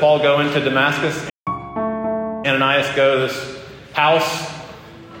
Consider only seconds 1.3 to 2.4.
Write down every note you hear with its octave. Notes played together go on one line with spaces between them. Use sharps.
C#2 C#6
A3
A3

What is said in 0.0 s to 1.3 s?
Paul, go into Damascus.